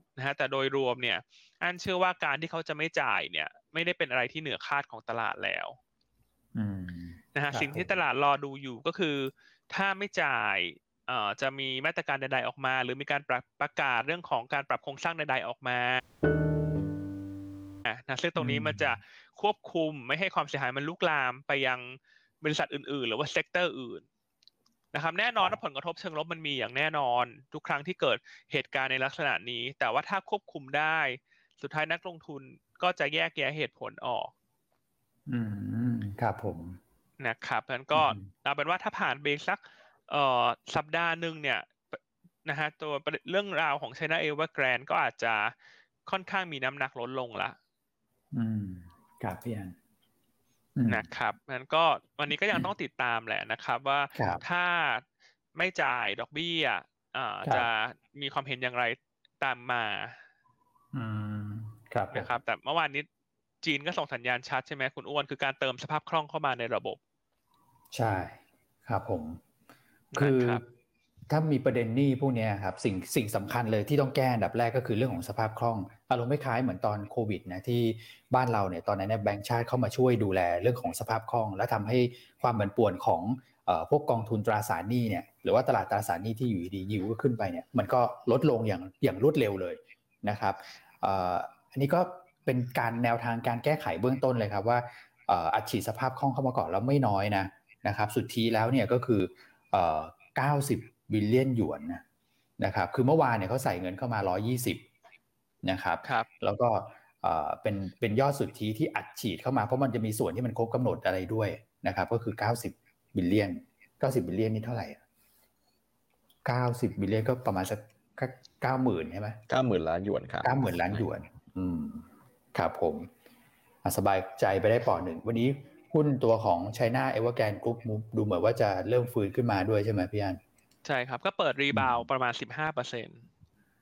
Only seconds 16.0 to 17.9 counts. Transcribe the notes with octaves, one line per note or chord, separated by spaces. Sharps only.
D#1 D#3 D4 A4 F#6
G2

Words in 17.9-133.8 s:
นะซึ่งตรงนี้มันจะควบคุมไม่ให้ความเสียหายมันลุกลามไปยัง บริษัทอื่น ๆ หรือว่า sector อื่น นะครับแน่นอนว่าผลกระทบเชิงลบมันมีอย่างแน่นอน ทุกครั้งที่เกิดเหตุการณ์ในลักษณะนี้ แต่ว่าถ้าควบคุมได้สุดท้ายนักลงทุนก็จะแยกแยะเหตุผลออกอืมครับผมนะครับเพราะนั้นก็เอาเป็นว่าถ้าผ่านเบรกสักเอ่อสัปดาห์หนึ่งเนี่ยนะฮะตัว เรื่องราวของ China Evergrande ก็อาจจะ ค่อนข้างมีน้ำหนักลดลงละอืมครับพี่อันนะครับนั้นก็วันนี้ก็ยังต้องติดตามแหละนะครับว่าถ้าไม่จ่ายดอกเบี้ยอ่าจะมีความเห็นอย่างไรตามมาอืมครับนะครับ แต่เมื่อวานนี้จีนก็ส่งสัญญาณชัดใช่ไหมคุณอ้วนคือการเติมสภาพคล่องเข้ามาในระบบใช่ครับผมคือถ้ามีประเด็นหนี้พวกนี้ครับสิ่งสิ่งสำคัญเลยที่ต้องแก้อันดับแรกก็คือเรื่องของสภาพคล่องอารมณ์ไม่คล้ายเหมือนตอนโควิดนะที่บ้านเราเนี่ยตอนนั้นเนี่ยแบงก์ชาติเข้ามาช่วยดูแลเรื่องของสภาพคล่อง และทำให้ความเหมือนป่วนของพวกกองทุนตราสารหนี้เนี่ยหรือว่าตลาดตราสารหนี้ที่อยู่ดียิวก็ขึ้นไปเนี่ยมันก็ลดลงอย่างอย่างรวดเร็วเลยนะครับอันนี้ก็เป็นการแนวทางการแก้ไขเบื้องต้นเลยครับว่าอัดฉีดสภาพคล่องเข้ามาก่อนแล้วไม่น้อยนะนะครับสุดทีแล้วเนี่ยก็คือ 90 บิลเลียนหยวน นะครับ คือเมื่อวานเนี่ยเขาใส่เงินเข้ามา 120 นะครับครับแล้วก็ เป็นเป็นยอดสุทธิที่อัดฉีดเข้ามาเพราะมันจะมีส่วนที่มันครบกำหนดอะไรด้วยนะครับ ก็คือ 90 billion 90 billion นี่เท่าไหร่ 90 billion ก็ประมาณสัก เก้าหมื่นใช่ไหมเก้าหมื่นล้านหยวนครับเก้าหมื่นล้านหยวนอืมครับผมสบายใจไปได้เปลาะหนึ่ง วันนี้ หุ้นตัวของ China Evergrande Group ดูเหมือนว่าจะเริ่มฟื้นขึ้นมาด้วยใช่ไหมพี่อันใช่ครับก็เปิดรีบาวประมาณสิบห้าเปอร์เซ็นต์